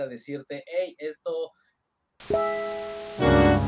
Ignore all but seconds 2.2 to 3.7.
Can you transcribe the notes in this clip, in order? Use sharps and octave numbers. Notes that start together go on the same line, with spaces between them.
G#4 E5
C#2 G2 C#3 A#3 D4 F#4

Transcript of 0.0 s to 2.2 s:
a decirte, hey, esto